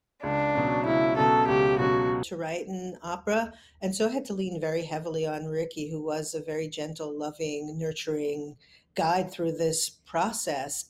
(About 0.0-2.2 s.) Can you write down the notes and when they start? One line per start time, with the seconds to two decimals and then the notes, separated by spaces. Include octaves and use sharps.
0.23 C#2 D4
0.55 B2 F#3 C#4
0.86 C#2 E4
1.17 B2 F#3 C#4 A4
1.48 C#2 G4
1.79 B2 F#3 C#4 F#4